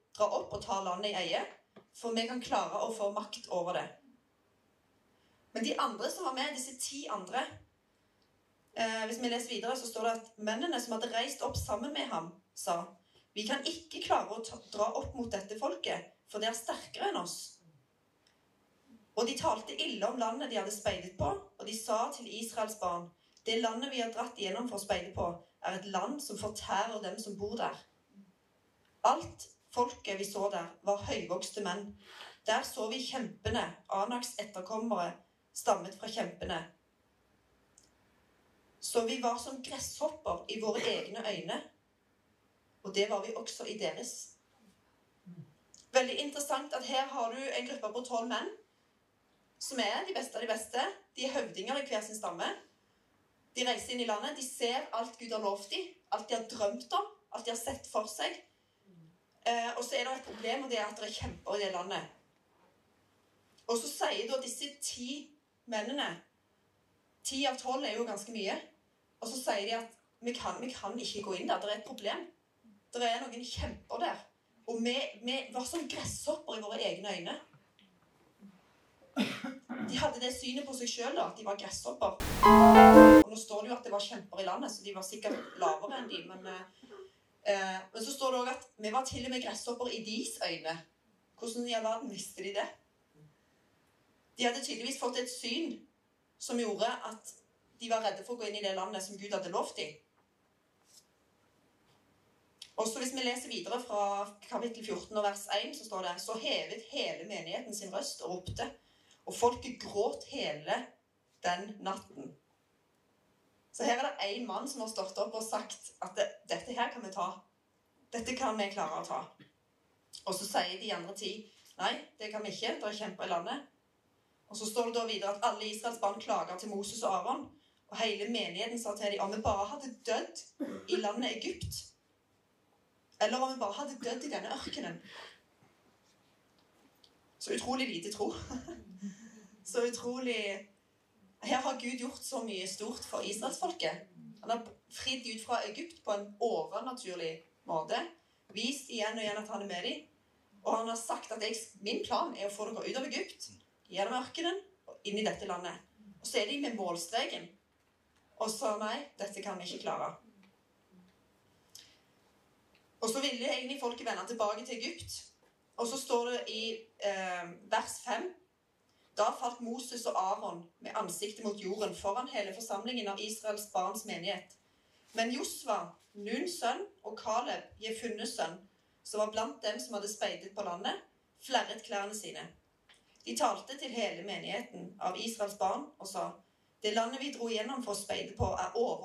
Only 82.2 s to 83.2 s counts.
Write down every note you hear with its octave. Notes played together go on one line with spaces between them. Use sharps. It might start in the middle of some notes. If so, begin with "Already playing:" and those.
A3 G#4 B5 C6
F5
A4 B4 F5 G5
D#4 C5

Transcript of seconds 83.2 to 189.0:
Og nå står det jo at det var kjemper i landet, så de var sikkert lavere enn de. Men, eh, men så står det òg at vi var til og med gresshopper i deres øyne. Hvordan i all verden visste de det? De hadde tydeligvis fått et syn som gjorde at de var redde for å gå inn i det landet som Gud hadde lovt dem. Også hvis vi leser videre fra kapittel 14 og vers 1, så står det Så hevet hele menigheten sin røst og ropte, og folket gråt hele den natten. Så her er det én mann som har stått opp og sagt at det, dette her kan vi ta. Dette kan vi klare å ta. Og så sier de andre ti nei, det kan vi ikke. Det er kjemper i landet. Og så står det da videre at alle Israels barn klager til Moses og Aron. Og hele menigheten sa til dem om vi bare hadde dødd i landet Egypt eller om vi bare hadde dødd i denne ørkenen. Så utrolig lite tro. Så utrolig Her har Gud gjort så mye stort for israelsfolket. Han har fridd ut fra Egypt på en overnaturlig måte. Vist igjen og igjen at han er med dem. Og han har sagt at jeg, min plan er å få dere ut av Egypt, gjennom ørkenen og inn i dette landet. Og så er de med målstreken. Og så nei, dette kan vi ikke klare. Og så ville egentlig folket vende tilbake til Egypt. Og så står det i eh, vers 5 Da falt Moses og Aron med ansiktet mot jorden foran hele forsamlingen av Israels barns menighet. Men Josva, Nuns sønn, og Caleb, Jefunnes sønn, som var blant dem som hadde speidet på landet, flerret klærne sine. De talte til hele menigheten av Israels barn og sa:" Det landet vi dro gjennom for å speide på, er,